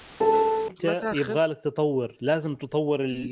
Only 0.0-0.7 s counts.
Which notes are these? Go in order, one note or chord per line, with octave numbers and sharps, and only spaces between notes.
A4 A5